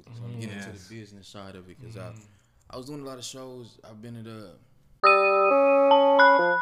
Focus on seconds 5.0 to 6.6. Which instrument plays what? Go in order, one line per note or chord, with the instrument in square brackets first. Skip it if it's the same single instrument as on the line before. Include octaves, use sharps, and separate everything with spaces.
[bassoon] G3 [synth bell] D#6 E6 D#7
[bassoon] C#4
[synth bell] A5
B5 F#6
[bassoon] F3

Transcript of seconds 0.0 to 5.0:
So I'm getting into Yes. the business side of it because I I was doing a lot of shows. I've been at uh